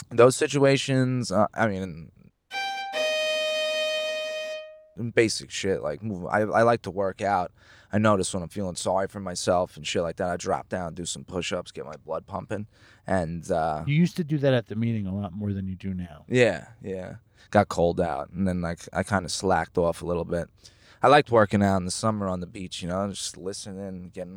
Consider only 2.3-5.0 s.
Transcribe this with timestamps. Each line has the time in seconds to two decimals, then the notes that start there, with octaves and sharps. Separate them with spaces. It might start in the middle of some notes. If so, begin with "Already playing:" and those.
2.52 G5
2.94 D#5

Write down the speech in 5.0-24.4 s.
basic shit like move. I I like to work out. I notice when I'm feeling sorry for myself and shit like that, I drop down, do some push-ups, get my blood pumping, and uh, You used to do that at the meeting a lot more than you do now. Yeah, yeah. Got cold out, and then like I kind of slacked off a little bit. I liked working out in the summer on the beach, you know, just listening, getting